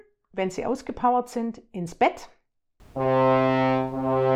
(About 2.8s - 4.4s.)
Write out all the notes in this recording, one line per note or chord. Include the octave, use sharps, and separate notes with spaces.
C3
C3